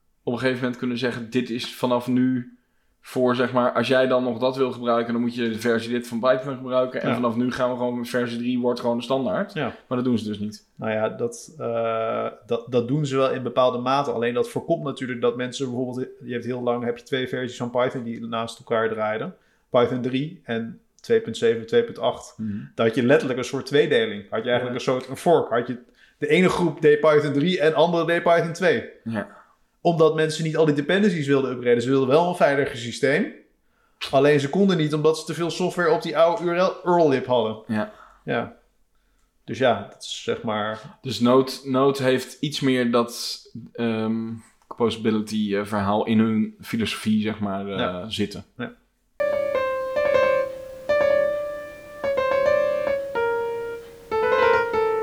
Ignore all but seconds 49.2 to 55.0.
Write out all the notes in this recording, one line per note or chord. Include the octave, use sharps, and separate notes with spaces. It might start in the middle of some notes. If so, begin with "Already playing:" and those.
Already playing: C#5 D5
C#5
C5
D5
C#5
C5
C#5
D5
C#5
D5
C#5
C5
C#5
D5
C#5
A#4
A4
B4
C5
B4
A#4
A#4
A4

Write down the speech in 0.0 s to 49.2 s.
op een gegeven moment kunnen zeggen... dit is vanaf nu voor, zeg maar... als jij dan nog dat wil gebruiken... dan moet je de versie dit van Python gebruiken. En Ja. vanaf nu gaan we gewoon... versie 3 wordt gewoon de standaard. Ja. Maar dat doen ze dus niet. Nou ja, dat, eh, dat, dat doen ze wel in bepaalde mate. Alleen dat voorkomt natuurlijk dat mensen bijvoorbeeld... Je hebt heel lang heb je twee versies van Python die naast elkaar draaiden. Python 3 en 2.7, 2.8. Daar had je letterlijk een soort tweedeling. Had je eigenlijk een soort een fork. Had je, de ene groep deed Python 3 en de andere deed Python 2. Ja. Omdat mensen niet al die dependencies wilden upgraden. Ze wilden wel een veiliger systeem. Alleen ze konden niet omdat ze te veel software op die oude URL URL-lib hadden. Ja. Ja. Dus ja, dat is zeg maar... Dus Node, Node heeft iets meer dat ehm composability eh, verhaal in hun filosofie, zeg maar, eh, Ja. zitten. Ja.